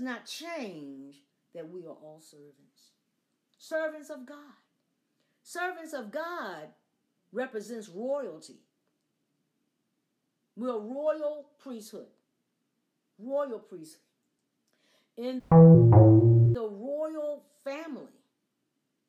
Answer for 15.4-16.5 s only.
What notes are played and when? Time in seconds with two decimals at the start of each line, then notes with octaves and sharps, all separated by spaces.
15.51 E3
15.75 A#2
15.92 G#2
15.96 A2
16.19 A#2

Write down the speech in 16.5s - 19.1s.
the royal family